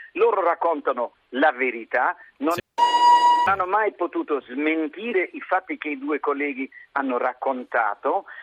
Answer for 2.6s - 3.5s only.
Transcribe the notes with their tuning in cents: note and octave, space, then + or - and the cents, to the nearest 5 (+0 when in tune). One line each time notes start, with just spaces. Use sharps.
B5 -40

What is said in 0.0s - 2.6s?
loro raccontano la verità, non sì.